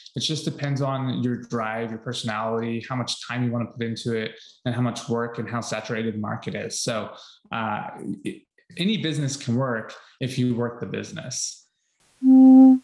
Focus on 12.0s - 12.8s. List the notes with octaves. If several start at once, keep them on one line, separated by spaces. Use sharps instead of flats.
C4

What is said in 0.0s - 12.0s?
It just depends on your drive, your personality, how much time you want to put into it, and how much work and how saturated the market is. So, uh, any business can work if you work the business.